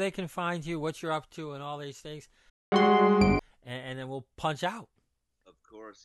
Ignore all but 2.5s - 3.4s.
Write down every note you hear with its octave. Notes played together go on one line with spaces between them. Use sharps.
G3 G#3 F#4 G#4 F#5 C6
G1 D7